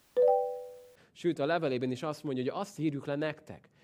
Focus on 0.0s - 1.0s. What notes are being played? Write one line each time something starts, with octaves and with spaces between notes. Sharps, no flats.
B4
D5
G5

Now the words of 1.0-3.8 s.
Sőt, a levelében is azt mondja, hogy azt írjuk le nektek,